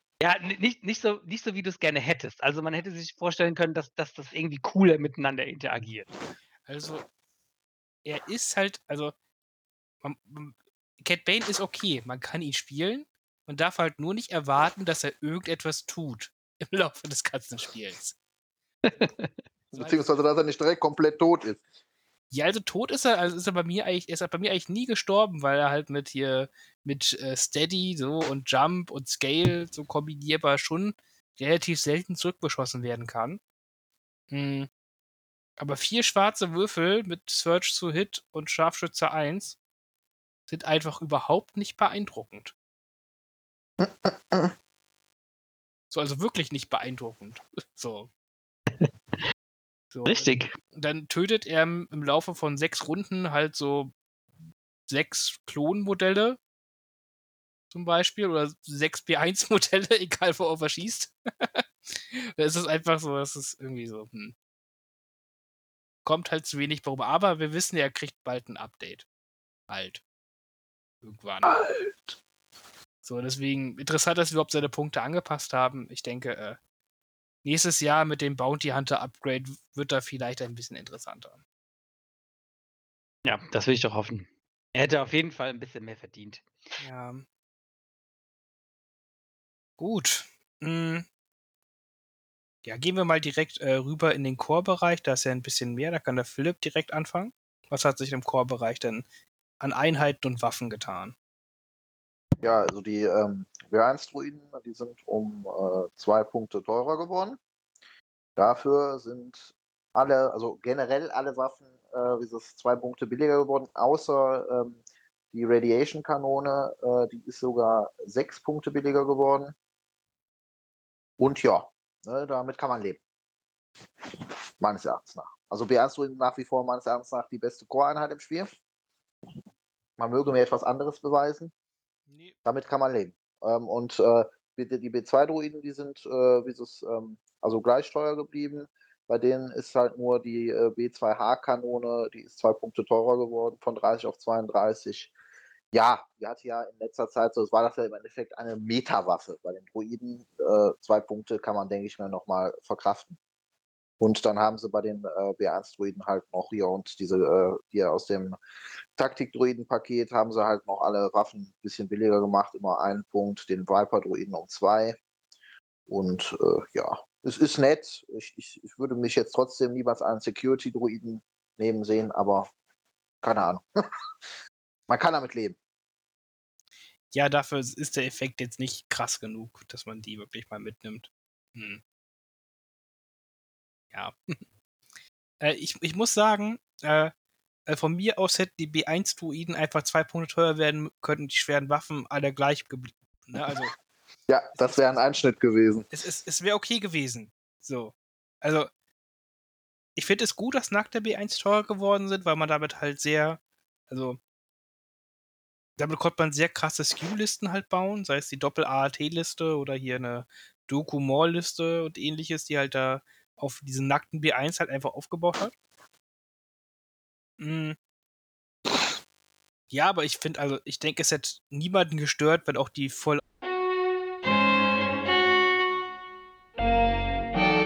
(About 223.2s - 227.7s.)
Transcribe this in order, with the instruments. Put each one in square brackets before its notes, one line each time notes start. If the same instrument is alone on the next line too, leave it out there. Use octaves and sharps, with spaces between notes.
[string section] F#4
[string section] G#2 C#4 [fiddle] C5
[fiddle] F#4
[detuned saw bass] F#1 [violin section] A#3 [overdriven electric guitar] F5
[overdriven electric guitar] E3 D#4 [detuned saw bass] F#3 [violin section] A4 D5 G5